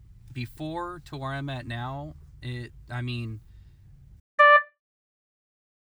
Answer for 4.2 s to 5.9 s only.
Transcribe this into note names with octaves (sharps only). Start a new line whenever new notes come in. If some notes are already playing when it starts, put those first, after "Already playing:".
D5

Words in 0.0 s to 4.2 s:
before to where I'm at now, it I mean